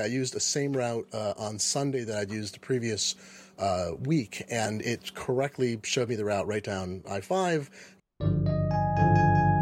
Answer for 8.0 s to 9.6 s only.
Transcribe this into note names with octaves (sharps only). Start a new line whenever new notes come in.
G#1 G2 D3 F3 D5
D#5
G#5
G#1 G2 D3 F3 G#5
G#5
G#5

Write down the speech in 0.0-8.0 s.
I used the same route uh, on Sunday that I'd used the previous uh, week, and it correctly showed me the route right down I five.